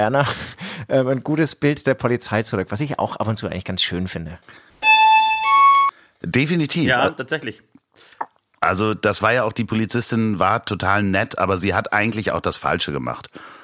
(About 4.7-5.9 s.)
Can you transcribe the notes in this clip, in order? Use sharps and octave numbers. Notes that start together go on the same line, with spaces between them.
A5
C#6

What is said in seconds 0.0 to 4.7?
Werner, ähm, ein gutes Bild der Polizei zurück, was ich auch ab und zu eigentlich ganz schön finde.